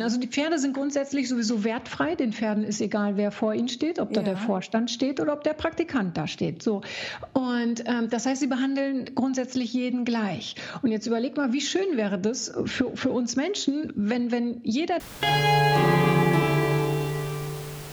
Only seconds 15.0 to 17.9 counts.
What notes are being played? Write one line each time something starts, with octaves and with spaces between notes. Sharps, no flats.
D3 G#4 F5 G#5
D#2 C3 F3 G4
E4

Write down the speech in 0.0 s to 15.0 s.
Ja. Also die Pferde sind grundsätzlich sowieso wertfrei. Den Pferden ist egal, wer vor ihnen steht, ob da ja. der Vorstand steht oder ob der Praktikant da steht. So. Und ähm, das heißt, sie behandeln grundsätzlich jeden gleich. Und jetzt überleg mal, wie schön wäre das für, für uns Menschen, wenn, wenn jeder